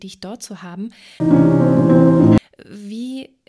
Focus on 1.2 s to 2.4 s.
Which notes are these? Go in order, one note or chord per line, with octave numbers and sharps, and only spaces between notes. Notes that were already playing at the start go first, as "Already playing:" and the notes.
Already playing: C3 E3 D4 D#4
C3 C#4
C4
E3
C4
A2 D#4